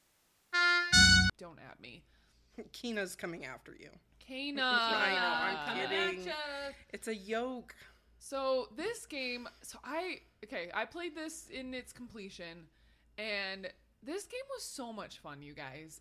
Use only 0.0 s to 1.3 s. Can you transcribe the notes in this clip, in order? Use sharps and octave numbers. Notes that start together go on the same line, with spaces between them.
F4
C2 F#2 F#3 F#5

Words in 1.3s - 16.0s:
Don't at me. Kina's coming after you. Kana. I know, I'm kidding. It's a yoke. So this game, so I okay, I played this in its completion, and this game was so much fun, you guys.